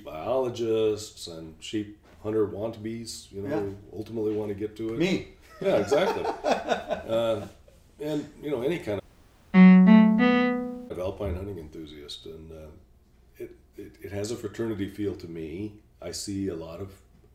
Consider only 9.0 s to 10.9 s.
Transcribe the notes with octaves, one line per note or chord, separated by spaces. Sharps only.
F#3
A3
B3